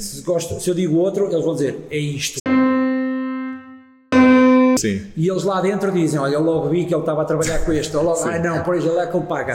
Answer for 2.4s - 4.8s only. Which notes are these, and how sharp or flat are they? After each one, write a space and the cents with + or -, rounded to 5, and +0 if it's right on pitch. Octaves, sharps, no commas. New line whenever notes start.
C4 -10
C4 -40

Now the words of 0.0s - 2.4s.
Se, gostam, se eu digo outro, eles vão dizer: é isto.